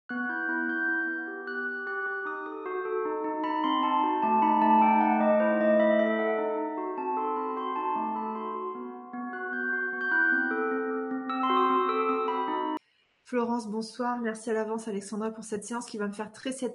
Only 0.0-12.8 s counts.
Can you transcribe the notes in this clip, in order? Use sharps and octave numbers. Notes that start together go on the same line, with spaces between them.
B3 F#6
E4 G6
E4 F#6
B3 G6
E4
B3
G4
G4 F#6
G4
G4 F#6
G4
D#4 D#6
A4 D#6
F#4
A4
D#4
D#4
D#4 B5
C4 C6
D#4 A5
F#4
A3 A5
D#4 B5
A3 A5
D#4 G5
A3 F#5
A3 D#5
E4 C5
A3 D#5
E4 E5
A4 E5
A4 F#5
D#4
D#4
F#4
C4 A5
A4 C6
C4 B5
F#4 C6
D#4 A5
A3
A4 B5
F#4 C6
F#4
B3
B3
B3
F#4 F#6
B3 G6
F#4
B3
G6
E4 F#6
C4
A4
C4
C4
C4
C4 E6
C6
F#4
D#6
C4 E6
A4 E6
C4 D#6
F#4 B5
D#4